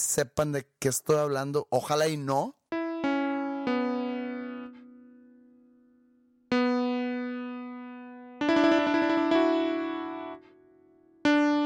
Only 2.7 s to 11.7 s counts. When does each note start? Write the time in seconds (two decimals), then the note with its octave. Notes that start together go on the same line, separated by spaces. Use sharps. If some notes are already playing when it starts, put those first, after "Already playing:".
2.72 E4
3.04 C#4
3.67 B3
6.52 B3
8.41 D4
8.49 E4
8.56 D4
8.64 E4
8.71 D4
8.79 E4
8.87 D4
8.94 E4
9.02 D4
9.09 E4
9.17 D4
9.31 E4
9.35 F#4
11.25 D4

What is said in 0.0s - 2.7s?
sepan de qué estoy hablando, ojalá y no,